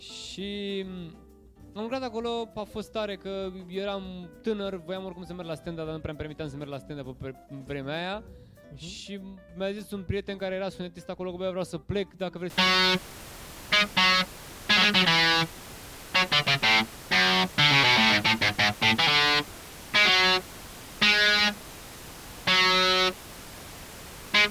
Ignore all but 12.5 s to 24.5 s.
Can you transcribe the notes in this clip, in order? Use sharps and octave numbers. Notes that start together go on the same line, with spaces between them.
F#3
G#3
F#3
G#3
F#3
G#3
F#3
E3
F#3
D3
C#3
A2
F#2
D3
C#3
B2
A2
G#2
A2
G#2
G#2
A2
E3
D3
G#3
F#3
G#3
F#3
G#3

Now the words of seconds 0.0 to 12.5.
Și m, am lucrat acolo, a fost tare că eram tânăr, voiam oricum să merg la stand-up, dar nu prea îmi permiteam să merg la stand-up pe pe vremea aia. Mhm. Și mi-a zis un prieten care era sunetist acolo că băi, vreau să plec dacă vrei